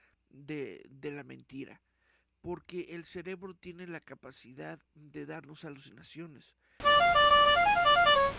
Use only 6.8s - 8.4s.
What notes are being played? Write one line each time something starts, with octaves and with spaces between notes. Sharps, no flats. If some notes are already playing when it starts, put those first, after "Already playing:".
D5
F5
D5
D5
D5
F5
G#5
F5
D5
F5
D5
C#5